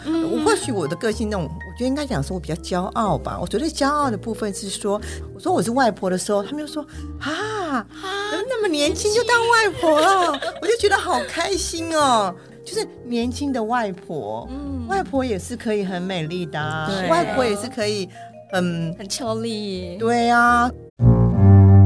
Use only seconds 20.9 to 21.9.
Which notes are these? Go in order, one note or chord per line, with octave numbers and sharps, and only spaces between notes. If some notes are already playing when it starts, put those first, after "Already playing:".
A#1
G2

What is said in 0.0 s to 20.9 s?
嗯、我或许我的个性那种，我觉得应该讲说我比较骄傲吧。我觉得骄傲的部分是说，我说我是外婆的时候，他们就说啊，那么年轻就当外婆了，我就觉得好开心哦。就是年轻的外婆，嗯，外婆也是可以很美丽的，啊，外婆也是可以很很俏丽，对，啊。